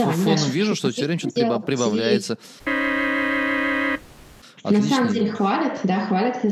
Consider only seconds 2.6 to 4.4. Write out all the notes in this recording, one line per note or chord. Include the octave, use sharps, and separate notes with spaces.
C#4 D#4 C5 B5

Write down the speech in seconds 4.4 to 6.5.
На самом деле хвалят, да, хвалят.